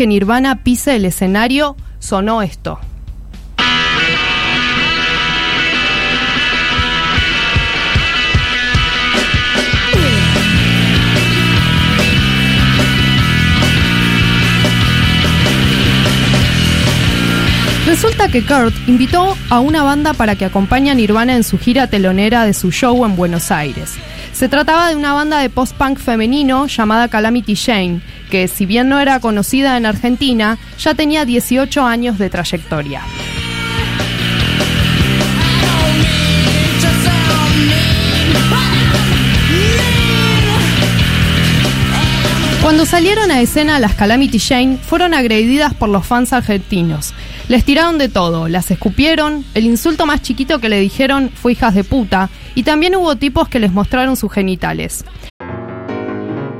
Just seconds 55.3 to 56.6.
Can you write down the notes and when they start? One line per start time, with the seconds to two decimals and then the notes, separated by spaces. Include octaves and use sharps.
55.40 F2
55.48 F#2 A#2
55.68 F#2
55.88 G#2 G#3 C4 F#4 A#4
56.08 G#2
56.28 A#2 D#3
56.37 C#3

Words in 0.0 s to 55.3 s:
Nirvana pise el escenario, sonó esto. Resulta que Kurt invitó a una banda para que acompañe a Nirvana en su gira telonera de su show en Buenos Aires. Se trataba de una banda de post-punk femenino llamada Calamity Jane, que si bien no era conocida en Argentina, ya tenía 18 años de trayectoria. Cuando salieron a escena las Calamity Jane fueron agredidas por los fans argentinos. Les tiraron de todo, las escupieron, el insulto más chiquito que le dijeron fue hijas de puta, y también hubo tipos que les mostraron sus genitales.